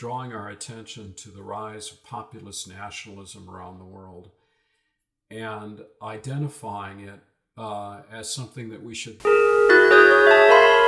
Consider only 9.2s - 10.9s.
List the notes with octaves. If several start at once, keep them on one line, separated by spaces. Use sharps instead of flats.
G#4 A#4
E4 F#4 F#6 A6
G#4 C#5 D#6 G6
C#5
E5 A5
A#4 C#5 F5 A5 B5 C6